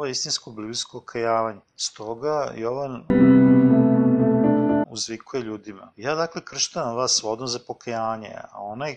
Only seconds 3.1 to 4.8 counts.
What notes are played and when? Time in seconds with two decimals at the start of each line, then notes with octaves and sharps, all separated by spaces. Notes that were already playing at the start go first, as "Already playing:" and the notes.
Already playing: C3 G3 B3
3.20 C3
3.45 B2
3.70 A3
3.94 B2
4.19 A3
4.44 D4
4.69 D4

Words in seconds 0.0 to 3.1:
je istinsko biblijsko kajavanje. Stoga Jovan